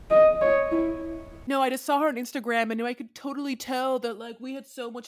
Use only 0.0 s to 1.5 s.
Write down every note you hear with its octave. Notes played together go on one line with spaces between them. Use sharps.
D#5
C#5
E4